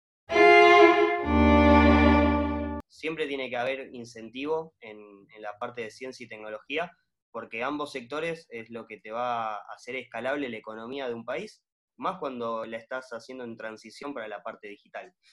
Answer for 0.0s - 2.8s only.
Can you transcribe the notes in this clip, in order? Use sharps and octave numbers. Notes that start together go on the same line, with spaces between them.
F4 G#4
D#2 D4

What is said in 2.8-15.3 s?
Siempre tiene que haber incentivo en, en la parte de ciencia y tecnología, porque ambos sectores es lo que te va a hacer escalable la economía de un país más cuando la estás haciendo en transición para la parte digital.